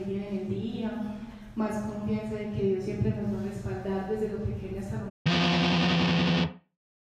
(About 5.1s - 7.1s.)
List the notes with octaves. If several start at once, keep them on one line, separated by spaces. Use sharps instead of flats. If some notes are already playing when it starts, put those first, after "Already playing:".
E2 F3